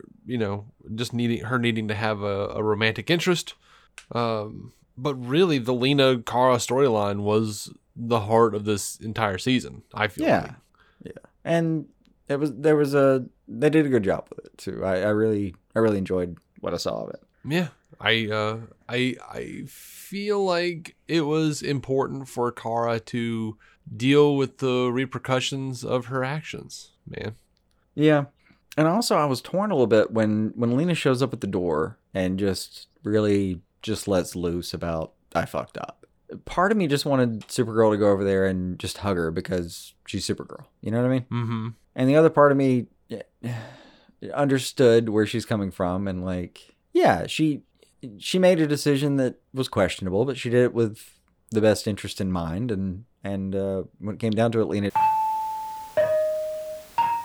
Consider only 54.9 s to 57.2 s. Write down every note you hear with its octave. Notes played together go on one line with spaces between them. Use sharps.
A5
D#5
A#5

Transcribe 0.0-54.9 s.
you know, just needing her needing to have a, a romantic interest. Um but really the Lena Kara storyline was the heart of this entire season. I feel Yeah. like. Yeah. And it was there was a they did a good job with it too. I, I really I really enjoyed what I saw of it. Yeah, I uh, I I feel like it was important for Kara to deal with the repercussions of her actions. Man, Yeah. And also I was torn a little bit when when Lena shows up at the door and just really just lets loose about I fucked up. Part of me just wanted Supergirl to go over there and just hug her because she's Supergirl. You know what I mean? mm-hmm. And the other part of me eh, understood where she's coming from and like yeah, she she made a decision that was questionable, but she did it with the best interest in mind and and uh, when it came down to it, Lena